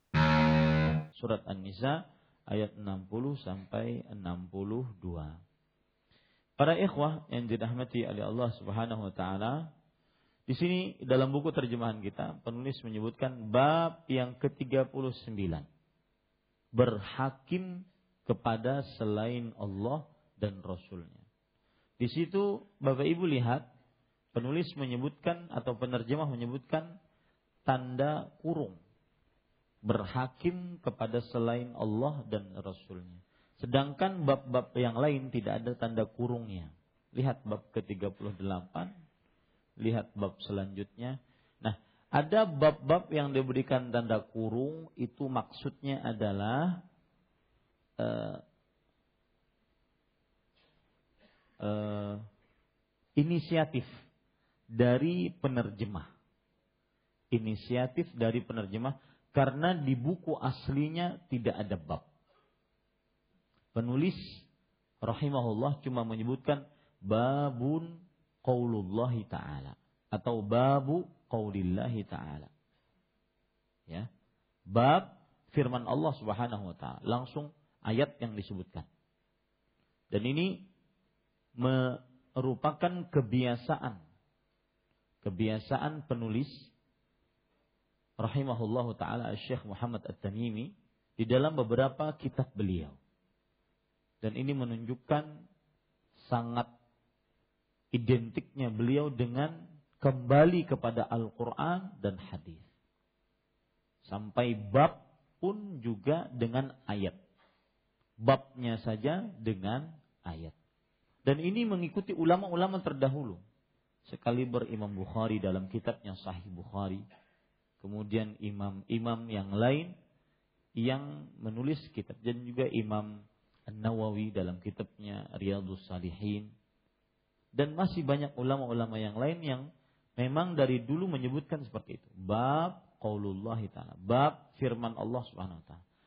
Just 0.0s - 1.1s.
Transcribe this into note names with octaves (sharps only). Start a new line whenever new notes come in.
D#2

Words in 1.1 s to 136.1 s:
Surat An-Nisa ayat 60 sampai 62. Para ikhwah yang dirahmati oleh Allah Subhanahu wa taala, di sini dalam buku terjemahan kita penulis menyebutkan bab yang ke-39. Berhakim kepada selain Allah dan Rasulnya. Di situ Bapak Ibu lihat penulis menyebutkan atau penerjemah menyebutkan tanda kurung berhakim kepada selain Allah dan Rasulnya. Sedangkan bab-bab yang lain tidak ada tanda kurungnya. Lihat bab ke-38, lihat bab selanjutnya. Nah, ada bab-bab yang diberikan tanda kurung itu maksudnya adalah uh, uh, inisiatif dari penerjemah. Inisiatif dari penerjemah karena di buku aslinya tidak ada bab. Penulis rahimahullah cuma menyebutkan babun qaulullahi ta'ala atau babu qaulillahi ta'ala. Ya. Bab firman Allah Subhanahu wa taala, langsung ayat yang disebutkan. Dan ini merupakan kebiasaan kebiasaan penulis rahimahullahu taala Syekh Muhammad At-Tamimi di dalam beberapa kitab beliau. Dan ini menunjukkan sangat identiknya beliau dengan kembali kepada Al-Qur'an dan hadis. Sampai bab pun juga dengan ayat. Babnya saja dengan ayat. Dan ini mengikuti ulama-ulama terdahulu. Sekali berimam Bukhari dalam kitabnya Sahih Bukhari kemudian imam-imam yang lain yang menulis kitab dan juga Imam An-Nawawi dalam kitabnya Riyadhus Salihin dan masih banyak ulama-ulama yang lain yang memang dari dulu menyebutkan seperti itu. Bab qaulullah taala, bab firman Allah Subhanahu wa taala.